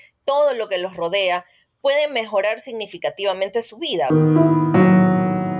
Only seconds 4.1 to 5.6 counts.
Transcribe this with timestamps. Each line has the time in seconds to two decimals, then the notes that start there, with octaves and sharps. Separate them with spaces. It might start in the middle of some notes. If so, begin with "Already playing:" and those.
Already playing: D#3 B3
4.36 E4
4.74 F#3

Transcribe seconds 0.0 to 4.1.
todo lo que los rodea, puede mejorar significativamente su vida.